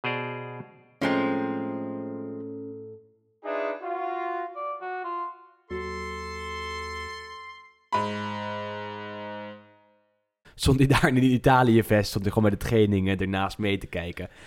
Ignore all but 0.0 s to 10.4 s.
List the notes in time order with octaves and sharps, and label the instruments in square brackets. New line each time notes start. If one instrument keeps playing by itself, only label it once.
[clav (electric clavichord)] B2 G#4 C5 D5 A#5
[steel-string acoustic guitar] A2 A#5 [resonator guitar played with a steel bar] F3 G#3 C4 [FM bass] C#4
[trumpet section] D4 D#4 F4 G#4 B4 E5
F4 F#4
[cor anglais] D5
F#4
F4
[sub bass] D#2 [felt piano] F#3 [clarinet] A4 [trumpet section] C6
[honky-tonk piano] G#2 B5